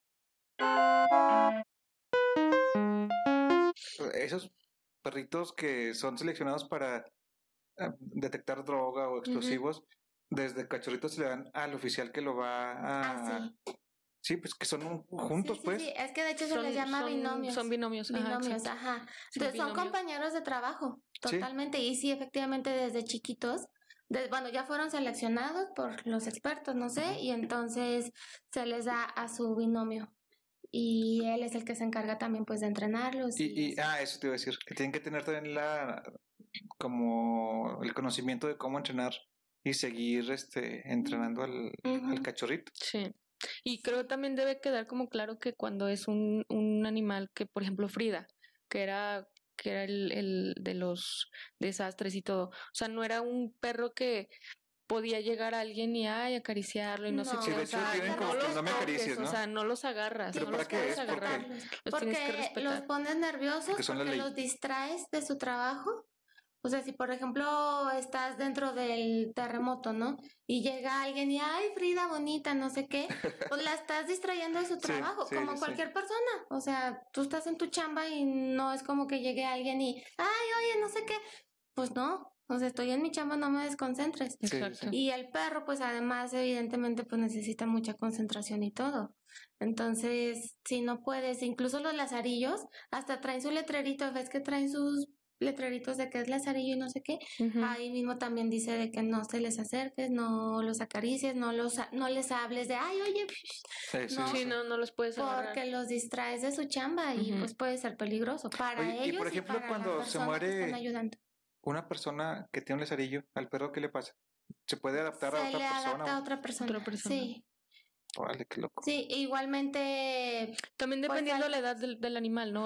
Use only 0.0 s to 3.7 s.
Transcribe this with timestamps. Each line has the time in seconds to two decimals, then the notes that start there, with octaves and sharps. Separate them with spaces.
0.60 C4 G#4 A5 F#6
0.77 F5
1.11 C#4 E4
1.30 A3
2.13 B4
2.36 D#4
2.52 C5
2.75 G#3
3.10 F5
3.26 C#4
3.50 F4